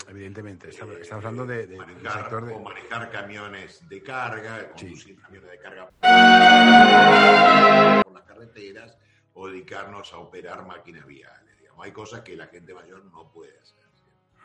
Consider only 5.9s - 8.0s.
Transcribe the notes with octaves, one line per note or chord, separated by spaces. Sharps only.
F#3 A#3 D#4 F#5
F#5
D#3 G#3 C4
F5
D#3 G#3 C4 F4 E5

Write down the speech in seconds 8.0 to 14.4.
por las carreteras, o dedicarnos a operar máquinas viales. Digamos. Hay cosas que la gente mayor no puede hacer.